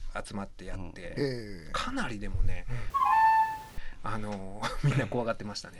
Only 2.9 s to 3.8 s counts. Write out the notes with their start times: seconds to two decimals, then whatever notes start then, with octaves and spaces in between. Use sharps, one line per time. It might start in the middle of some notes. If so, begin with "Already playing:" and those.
2.94 C#6
2.99 C6
3.05 G#5
3.10 A5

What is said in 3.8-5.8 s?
あの みんな怖がってましたね。